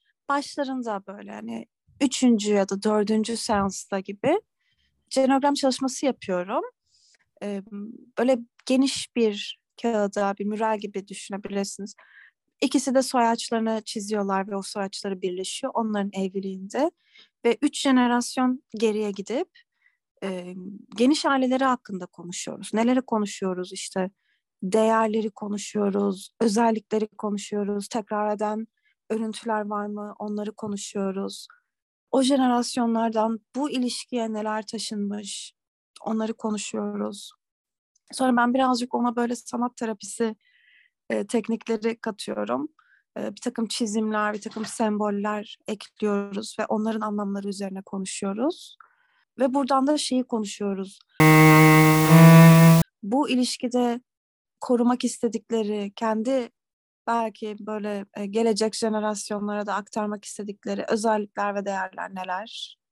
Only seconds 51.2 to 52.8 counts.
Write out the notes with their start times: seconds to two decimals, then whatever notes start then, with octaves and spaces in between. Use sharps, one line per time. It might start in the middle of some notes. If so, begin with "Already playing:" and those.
Already playing: D#3
52.06 E3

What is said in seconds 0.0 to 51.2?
başlarında böyle hani üçüncü ya da dördüncü seansta gibi genogram çalışması yapıyorum. Ee, böyle geniş bir kağıda bir müral gibi düşünebilirsiniz. İkisi de soy ağaçlarını çiziyorlar ve o soy ağaçları birleşiyor onların evliliğinde. Ve üç jenerasyon geriye gidip e, geniş aileleri hakkında konuşuyoruz. Neleri konuşuyoruz işte değerleri konuşuyoruz, özellikleri konuşuyoruz, tekrar eden örüntüler var mı onları konuşuyoruz. O jenerasyonlardan bu ilişkiye neler taşınmış onları konuşuyoruz. Sonra ben birazcık ona böyle sanat terapisi e, teknikleri katıyorum. E, bir takım çizimler, bir takım semboller ekliyoruz ve onların anlamları üzerine konuşuyoruz. Ve buradan da şeyi konuşuyoruz.